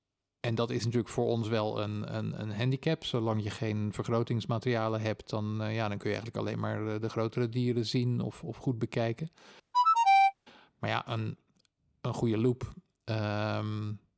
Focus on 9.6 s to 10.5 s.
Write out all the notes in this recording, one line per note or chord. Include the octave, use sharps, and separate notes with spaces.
B5
E6
A#5
G5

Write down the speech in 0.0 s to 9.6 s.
en dat is natuurlijk voor ons wel een, een, een, handicap. Zolang je geen vergrotingsmaterialen hebt, dan, uh, ja, dan kun je eigenlijk alleen maar de, de grotere dieren zien of, of goed bekijken.